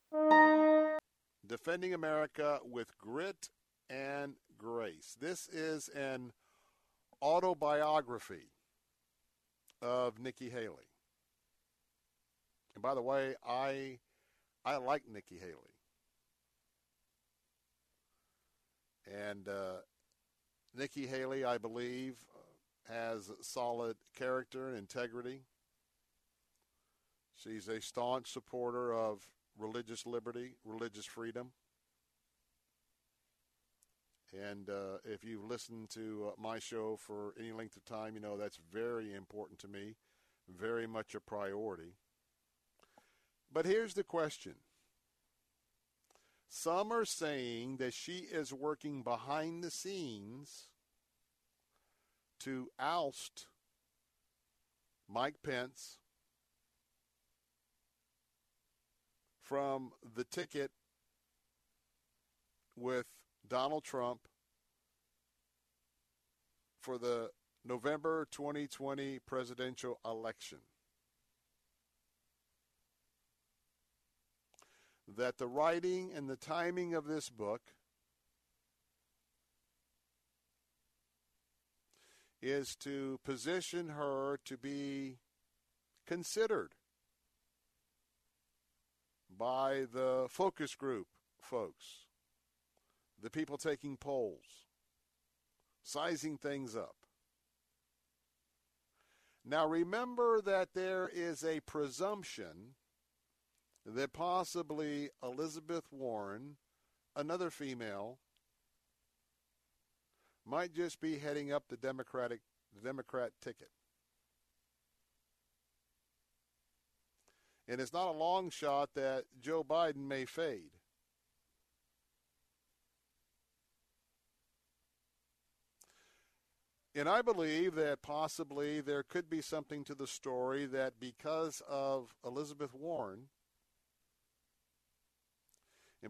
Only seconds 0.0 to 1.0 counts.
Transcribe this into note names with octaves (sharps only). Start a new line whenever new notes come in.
D#4
A#5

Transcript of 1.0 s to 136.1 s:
defending America with grit and grace. This is an autobiography of Nikki Haley. And by the way, I I like Nikki Haley. And uh, Nikki Haley, I believe, has solid character and integrity. She's a staunch supporter of religious liberty, religious freedom. And uh, if you've listened to uh, my show for any length of time, you know that's very important to me, very much a priority. But here's the question some are saying that she is working behind the scenes to oust Mike Pence from the ticket with Donald Trump for the November 2020 presidential election. That the writing and the timing of this book is to position her to be considered by the focus group folks, the people taking polls, sizing things up. Now remember that there is a presumption that possibly Elizabeth Warren, another female, might just be heading up the Democratic the Democrat ticket. And it's not a long shot that Joe Biden may fade. And I believe that possibly there could be something to the story that because of Elizabeth Warren, and